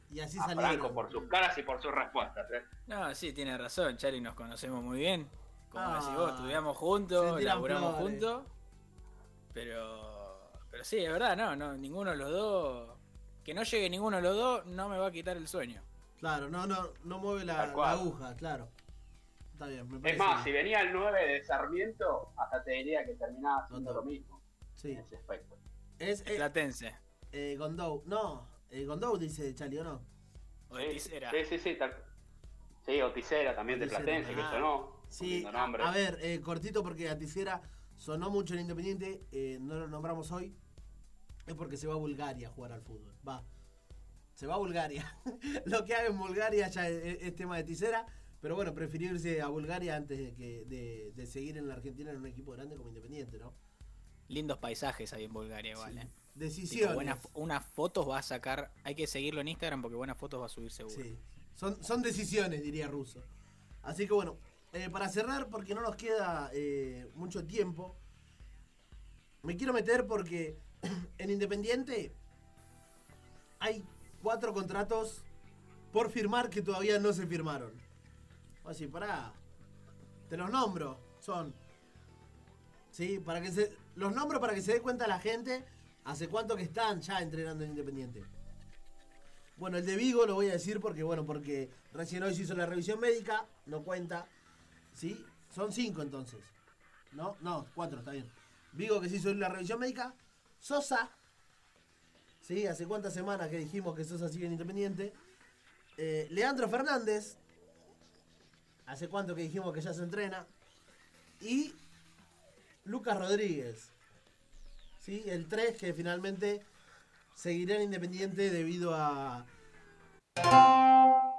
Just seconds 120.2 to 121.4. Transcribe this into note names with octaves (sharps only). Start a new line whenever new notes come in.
F3
F4
C4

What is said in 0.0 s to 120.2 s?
Y así a salieron. Franco por sus caras y por sus respuestas. ¿eh? No, sí, tiene razón, Charlie, nos conocemos muy bien. Como Ah, decís vos, estudiamos juntos, laburamos flores. juntos. Pero, pero sí, es verdad, no, no, ninguno de los dos. Que no llegue ninguno de los dos no me va a quitar el sueño. Claro, no, no, no mueve la, aguja, claro. Está bien, me Es más, si venía el 9 de Sarmiento, hasta te diría que terminaba haciendo Total. lo mismo Sí. en ese aspecto. Es eh, Platense. eh, Gondou. No, eh, Gondou dice Chali, ¿o no? O de Tisera. Sí, sí, sí. tal- Sí, Oticera también de. Platense, que Ah. sonó. un Sí, a, a ver, eh, cortito porque Aticera sonó mucho en Independiente, eh, no lo nombramos hoy, es porque se va a Bulgaria a jugar al fútbol. Va, se va a Bulgaria. lo que haga en Bulgaria ya es, es tema de Ticera, pero bueno, prefirió irse a Bulgaria antes de, que, de, de seguir en la Argentina en un equipo grande como Independiente, ¿no? Lindos paisajes ahí en Bulgaria, igual. Sí. eh. Decisiones. buenas, unas fotos va a sacar. Hay que seguirlo en Instagram porque buenas fotos va a subir seguro. Sí, son, son decisiones, diría Russo. Así que bueno, eh, para cerrar, porque no nos queda eh, mucho tiempo, me quiero meter porque en Independiente hay cuatro contratos por firmar que todavía no se firmaron. Así, pará. Te los nombro. Son. Sí, para que se. Los nombro para que se dé cuenta la gente hace cuánto que están ya entrenando en Independiente. Bueno, el de Vigo lo voy a decir porque, bueno, porque recién hoy se hizo la revisión médica, no cuenta. ¿Sí? Son cinco entonces. ¿No? No, cuatro, está bien. Vigo que se hizo la revisión médica. Sosa. ¿Sí? Hace cuántas semanas que dijimos que Sosa sigue en Independiente. Eh, Leandro Fernández. Hace cuánto que dijimos que ya se entrena. Y Lucas Rodríguez. ¿Sí? El 3 que finalmente seguirá en Independiente debido a,